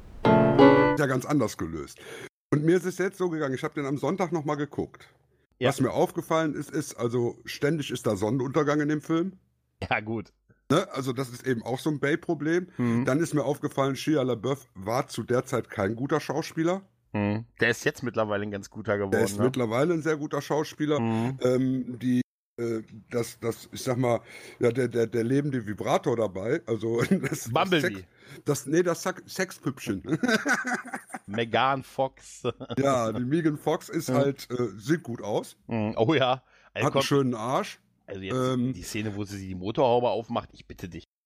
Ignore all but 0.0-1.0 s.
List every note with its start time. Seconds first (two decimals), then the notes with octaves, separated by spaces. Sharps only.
0.25 A#2 C#3 F3 A3
0.59 C#4 D4 G#4 B4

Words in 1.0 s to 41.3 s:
ja ganz anders gelöst. Und mir ist es jetzt so gegangen, ich habe den am Sonntag nochmal geguckt. Ja. Was mir aufgefallen ist, ist, also ständig ist da Sonnenuntergang in dem Film. Ja, gut. Ne? Also das ist eben auch so ein Bay-Problem. Mhm. Dann ist mir aufgefallen, Shia LaBeouf war zu der Zeit kein guter Schauspieler. Mhm. Der ist jetzt mittlerweile ein ganz guter geworden. Der ist ne? mittlerweile ein sehr guter Schauspieler. Mhm. Ähm, die äh, das, das, ich sag mal, ja, der, der, der lebende Vibrator dabei, also das, Bumblebee. Das, das nee, das Sexpüppchen. Megan Fox. ja, die Megan Fox ist mhm. halt, äh, sieht gut aus. Mhm. Oh ja. Also Hat einen schönen Arsch. Also jetzt ähm, die Szene, wo sie die Motorhaube aufmacht, ich bitte dich.